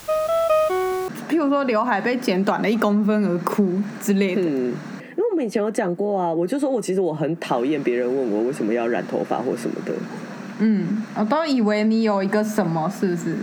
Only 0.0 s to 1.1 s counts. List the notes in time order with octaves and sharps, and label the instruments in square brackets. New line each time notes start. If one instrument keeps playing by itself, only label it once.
[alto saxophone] D#5
E5
D#5
F#4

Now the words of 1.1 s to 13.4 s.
譬如说刘海被剪短了一公分而哭之类的。嗯，因为我们以前有讲过啊，我就说我其实我很讨厌别人问我为什么要染头发或什么的。嗯，我都以为你有一个什么，是不是？